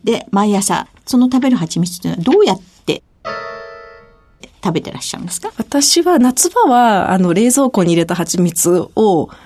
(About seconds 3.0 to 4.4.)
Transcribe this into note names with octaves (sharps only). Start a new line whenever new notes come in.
A4 A#4 C#5 D#5 E5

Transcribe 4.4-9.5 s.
食べてらっしゃるんですか？私は夏場は、あの、冷蔵庫に入れた蜂蜜を、